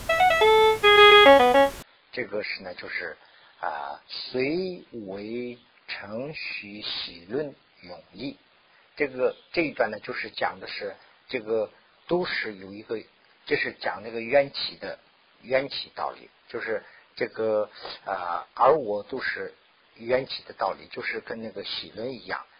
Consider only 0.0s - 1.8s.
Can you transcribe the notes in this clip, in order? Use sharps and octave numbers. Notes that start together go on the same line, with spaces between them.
E5
F#5
E5
A4
G#4
G#4
G#4
C#4
B3
C#4